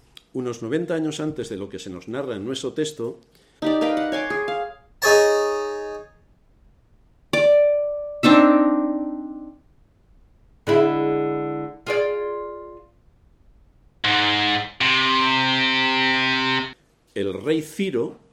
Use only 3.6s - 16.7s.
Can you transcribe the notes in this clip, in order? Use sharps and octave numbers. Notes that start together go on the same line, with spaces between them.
D#4 G4 D5
A#4 B4 F5 G5
F#5
C#5 G#5 C6 D6
G#4
F5
D#4 G#4 C#5 A5
D5
C4 D4 D#4 E5
D3 G#3 E4
F4 G#4 D5
G#2
C3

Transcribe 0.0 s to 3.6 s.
Unos 90 años antes de lo que se nos narra en nuestro texto,